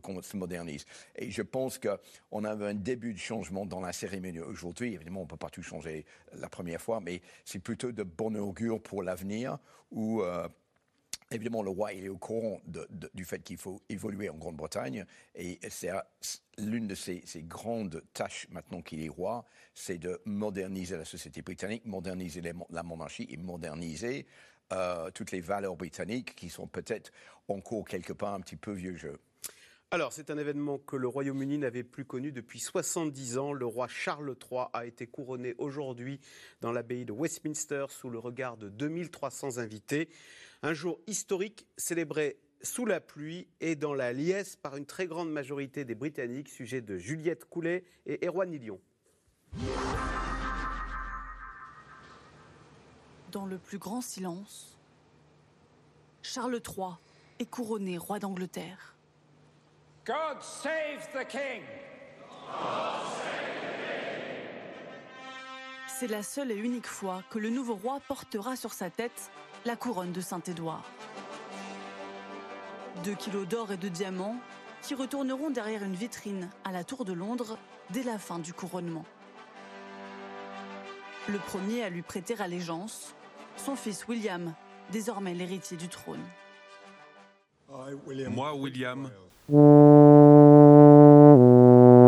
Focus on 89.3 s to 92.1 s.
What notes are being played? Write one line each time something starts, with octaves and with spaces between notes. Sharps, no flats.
D3
B2